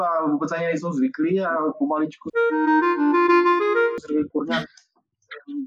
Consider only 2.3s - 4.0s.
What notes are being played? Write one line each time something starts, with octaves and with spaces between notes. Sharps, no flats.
A#4
D#4
D#4
F4
D4
F4
F4
F4
G#4
A#4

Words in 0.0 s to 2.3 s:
a vůbec ani nejsou zvyklí a pomaličku